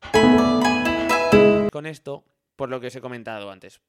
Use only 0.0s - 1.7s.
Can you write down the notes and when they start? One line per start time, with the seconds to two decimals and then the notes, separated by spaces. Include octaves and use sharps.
0.14 A3 G#5 B5
0.23 B3
0.33 A3
0.38 D5
0.61 G#5 B5
0.85 E4
1.09 B4 E5 G#5
1.32 G#3 E4